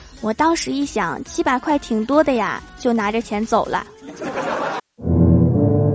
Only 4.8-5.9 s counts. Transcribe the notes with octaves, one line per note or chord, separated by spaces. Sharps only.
F1 A#1 E2 B2
G#1 F#2 A#2 D3